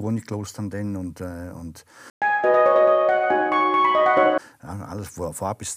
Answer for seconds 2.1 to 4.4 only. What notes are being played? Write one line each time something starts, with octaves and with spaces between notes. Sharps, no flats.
G#5
F#4 B4 D#5
D#5
C#5
D#5
D#5
F#5
D#4 F#4 C#5 G#5
C#6
C#6
B5
D#5
F#5
D#4 F#4 C#5